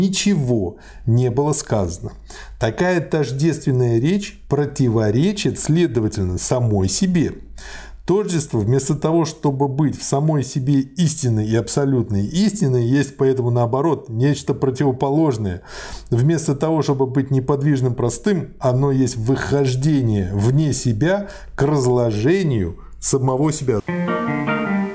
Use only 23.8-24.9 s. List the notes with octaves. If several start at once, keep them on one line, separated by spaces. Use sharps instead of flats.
F3
A#3 D#4
D3
A3 D#4 A#4 F5
G3